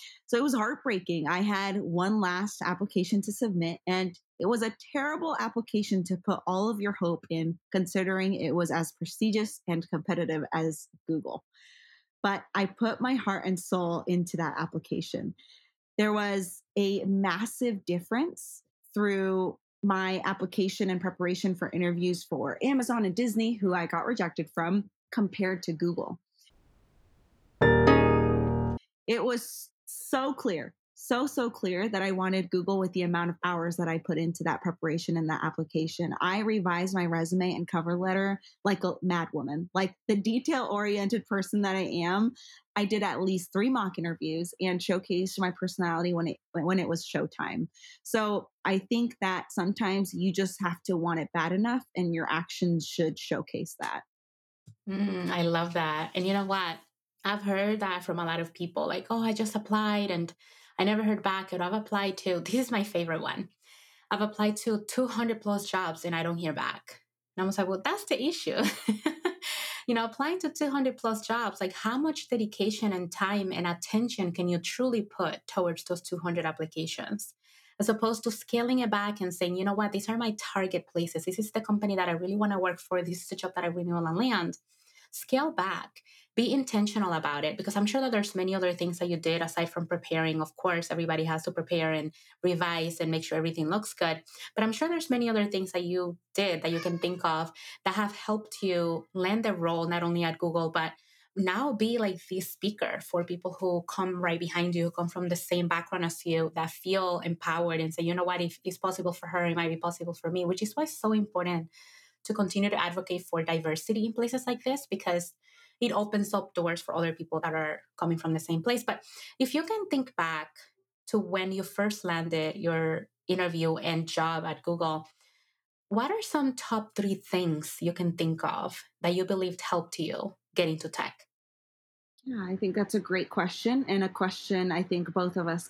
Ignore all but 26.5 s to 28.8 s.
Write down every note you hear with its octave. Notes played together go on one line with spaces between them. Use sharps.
D#1 A#4 A6
C#4 D#4 G#4